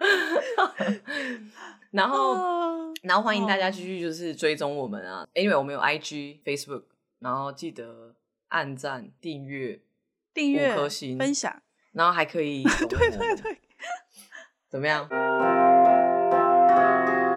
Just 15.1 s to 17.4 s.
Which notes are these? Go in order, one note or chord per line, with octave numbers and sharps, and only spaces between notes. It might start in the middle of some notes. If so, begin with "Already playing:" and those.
Already playing: C3 A#4
F3 C4
C3
F3 C4
F#4
C3 G#4
G#4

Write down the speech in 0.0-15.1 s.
然后，然后欢迎大家继续就是追踪我们啊！因为我们有 IG、Facebook，然后记得按赞、订阅、订阅、五颗星、分享，然后还可以 对对对，怎么样？